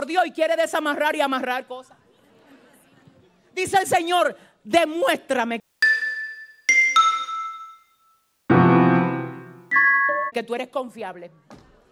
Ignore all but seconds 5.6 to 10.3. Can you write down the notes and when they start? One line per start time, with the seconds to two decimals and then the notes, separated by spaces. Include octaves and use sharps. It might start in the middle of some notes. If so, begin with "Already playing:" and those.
5.82 A6
6.69 C7
6.96 E6
8.50 C3 E3 F3 B3 F#4
9.71 C#6 G#6 A6 B6
10.09 D5